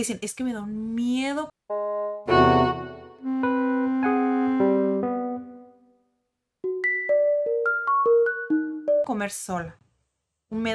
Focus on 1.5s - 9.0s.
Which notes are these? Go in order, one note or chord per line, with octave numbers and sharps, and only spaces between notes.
G#3
E2 A2 C3 F#4
C4
B4
G#4 F#5 G#5
G3
B3
F#4
B6
D5
A#4
F6
C#6
A#4
F#6
D#4
D5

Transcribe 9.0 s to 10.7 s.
comer sola me